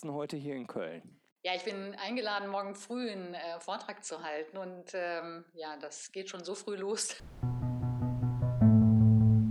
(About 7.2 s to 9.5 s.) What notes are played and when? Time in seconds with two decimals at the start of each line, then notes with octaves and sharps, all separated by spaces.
7.43 B2
7.62 B2
7.82 B2
8.02 B2
8.23 B2
8.42 B2
8.61 A2 A3
8.81 A2
9.00 A2
9.20 A2